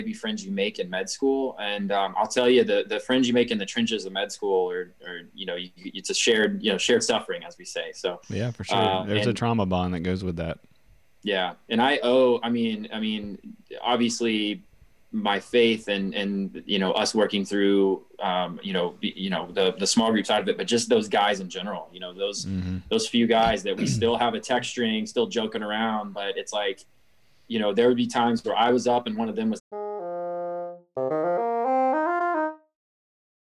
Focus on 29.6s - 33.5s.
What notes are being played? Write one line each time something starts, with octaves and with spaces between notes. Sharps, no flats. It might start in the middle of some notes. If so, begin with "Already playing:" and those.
G#3
F3
C3
D#3
F3
A#3
C4
D#4
F4
F4
D#4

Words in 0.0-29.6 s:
be friends you make in med school and um, i'll tell you the, the friends you make in the trenches of med school or, or you know you, it's a shared you know shared suffering as we say so yeah for sure uh, there's and, a trauma bond that goes with that yeah and i owe i mean i mean obviously my faith and and you know us working through um, you know you know the the small group side of it, but just those guys in general. You know those mm-hmm. those few guys that we still have a text string, still joking around, but it's like you know, there would be times where I was up and one of them was